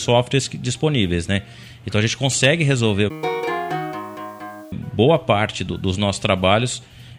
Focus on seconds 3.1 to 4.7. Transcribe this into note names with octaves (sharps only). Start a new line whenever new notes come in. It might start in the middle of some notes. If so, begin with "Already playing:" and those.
Already playing: D#3
F2 F#4 A#4
A#4
F2 F4 G#4
D#3 D#4 F#4
G#2
G#2
G#2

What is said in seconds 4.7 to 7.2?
boa parte do- dos nossos trabalhos